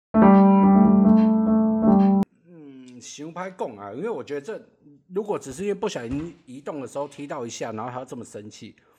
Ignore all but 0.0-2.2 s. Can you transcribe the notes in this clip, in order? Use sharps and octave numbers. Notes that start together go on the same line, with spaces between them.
A3
G3
G3
A3
G3
A3
A3
A3
G3